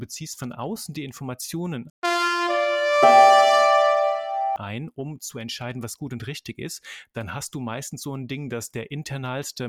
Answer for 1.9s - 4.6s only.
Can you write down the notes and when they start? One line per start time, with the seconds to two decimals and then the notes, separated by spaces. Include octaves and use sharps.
2.04 F4
2.49 D5
3.02 E5 G5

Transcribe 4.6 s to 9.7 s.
ein, um zu entscheiden, was gut und richtig ist, dann hast du meistens so ein Ding, dass der internalste